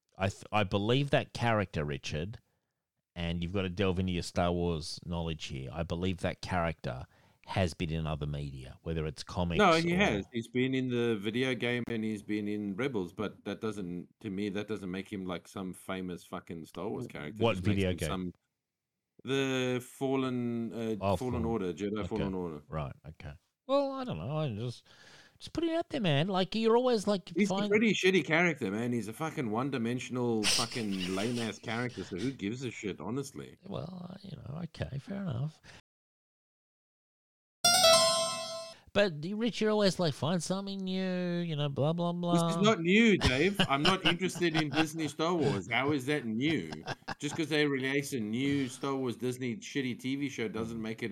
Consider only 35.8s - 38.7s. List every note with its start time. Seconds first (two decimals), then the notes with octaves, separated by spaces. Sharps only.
37.65 F5
37.74 F#5
37.84 E5
37.93 C6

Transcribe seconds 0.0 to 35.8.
I th- I believe that character, Richard, and you've got to delve into your Star Wars knowledge here. I believe that character has been in other media, whether it's comics. No, he or- has. He's been in the video game and he's been in Rebels, but that doesn't, to me, that doesn't make him like some famous fucking Star Wars character. What video game? Some, the Fallen, uh, Oh, Fallen Fallen. Order, Jedi Okay. Fallen Order. Right. Okay. Well, I don't know. I just just put it out there, man. Like you're always like He's find- a pretty shitty character, man. He's a fucking one-dimensional, fucking lame-ass character. So who gives a shit, honestly? Well, uh, you know, okay, fair enough.